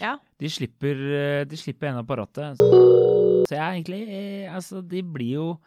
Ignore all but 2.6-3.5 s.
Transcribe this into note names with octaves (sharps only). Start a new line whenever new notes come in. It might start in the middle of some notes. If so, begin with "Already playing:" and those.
Already playing: B2 F#3 G#4 A#4 B4 D5
F#4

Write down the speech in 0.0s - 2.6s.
Ja. De slipper, eh, de slipper hendene på rattet.